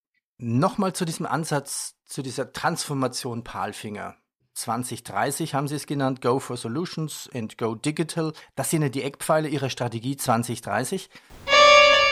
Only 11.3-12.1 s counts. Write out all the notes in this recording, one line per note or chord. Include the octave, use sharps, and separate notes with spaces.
C#5 D5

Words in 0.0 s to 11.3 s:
Nochmal zu diesem Ansatz, zu dieser Transformation Palfinger. 2030 haben Sie es genannt, Go for Solutions and Go Digital. Das sind ja die Eckpfeile Ihrer Strategie 2030.